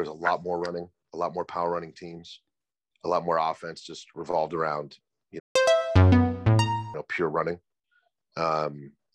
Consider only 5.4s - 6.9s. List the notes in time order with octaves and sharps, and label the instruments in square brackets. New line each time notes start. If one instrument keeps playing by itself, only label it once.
[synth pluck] C5
E5
F#2
B3
A2
A#5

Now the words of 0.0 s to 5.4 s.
was a lot more running, a lot more power running teams, a lot more offense just revolved around you